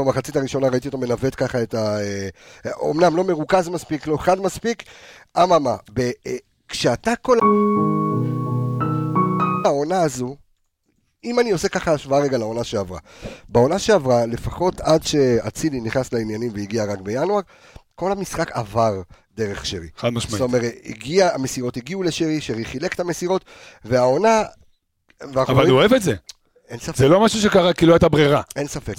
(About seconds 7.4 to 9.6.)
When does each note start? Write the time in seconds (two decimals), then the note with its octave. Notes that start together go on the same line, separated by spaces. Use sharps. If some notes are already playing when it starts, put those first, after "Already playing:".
7.41 G#3 C#6
7.76 D#3
8.11 B2
8.45 B2
8.81 D#3 E6
9.15 F#3 C#6
9.40 D#6